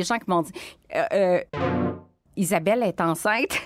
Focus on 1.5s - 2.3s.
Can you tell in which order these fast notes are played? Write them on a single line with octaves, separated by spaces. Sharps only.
D3 F#2 F3 B2